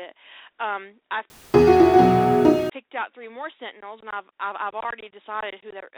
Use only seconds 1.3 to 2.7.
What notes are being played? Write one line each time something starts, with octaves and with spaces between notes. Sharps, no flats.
E2 G#4
F#4
E4
F#4
B2 F#3
D#4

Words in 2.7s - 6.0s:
picked out three more sentinels and I've I've, I've already decided who they're